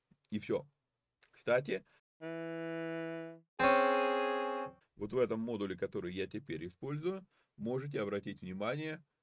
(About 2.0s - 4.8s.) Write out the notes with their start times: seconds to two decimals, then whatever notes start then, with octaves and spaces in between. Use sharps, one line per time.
2.23 E3
3.60 C4 C#4 G#4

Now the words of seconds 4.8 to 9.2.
вот в этом модуле, который я теперь использую, можете обратить внимание,